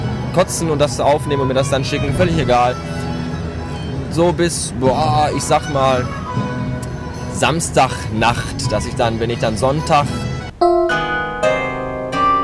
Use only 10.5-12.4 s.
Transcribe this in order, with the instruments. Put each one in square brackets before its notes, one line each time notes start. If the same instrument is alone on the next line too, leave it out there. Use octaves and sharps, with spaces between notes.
[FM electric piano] F4 E5
[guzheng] D#3 G#3 B3 [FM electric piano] F#6
[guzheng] C3 F#3 C5 [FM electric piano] D#5
[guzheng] F#2 G4 D5